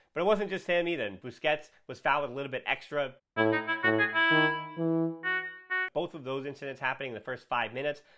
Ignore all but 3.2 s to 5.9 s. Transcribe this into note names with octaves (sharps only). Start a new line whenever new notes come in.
A2 E4
D#4
E4
A2 F#4
G#4
E4
D#3
E3
F#4
F#4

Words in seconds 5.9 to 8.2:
Both of those incidents happening in the first five minutes.